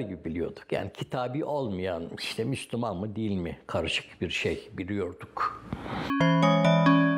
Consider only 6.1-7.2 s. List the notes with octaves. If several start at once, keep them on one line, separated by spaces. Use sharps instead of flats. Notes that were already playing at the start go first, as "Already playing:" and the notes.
Already playing: C#4
E3 C5
G#3 C#5
E3 D5
C#4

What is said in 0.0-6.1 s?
gibi biliyorduk. Yani kitabi olmayan işte Müslüman mı değil mi karışık bir şey biliyorduk.